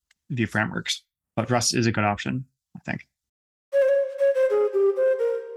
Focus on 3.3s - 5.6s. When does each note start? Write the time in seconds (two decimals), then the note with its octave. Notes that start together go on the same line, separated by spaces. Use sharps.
3.73 C#5
3.82 C5
3.89 C#5
4.20 C#5
4.35 C5
4.50 G#4
4.73 G4
4.97 C5
5.19 A#4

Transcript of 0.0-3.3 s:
view frameworks. But Rust is a good option, I think.